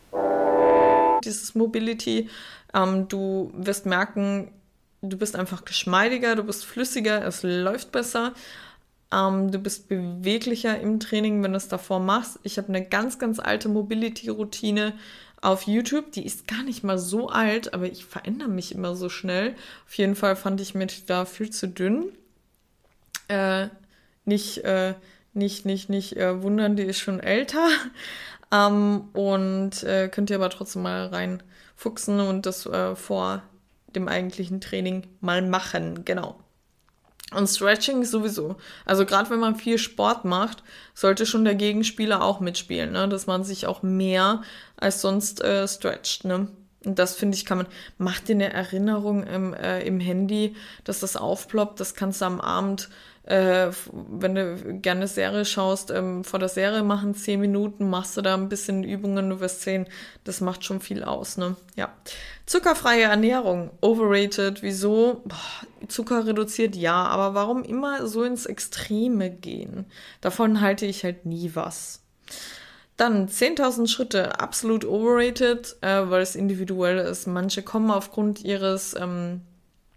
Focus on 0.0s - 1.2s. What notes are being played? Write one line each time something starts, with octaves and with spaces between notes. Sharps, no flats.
E2 G2
E4 A5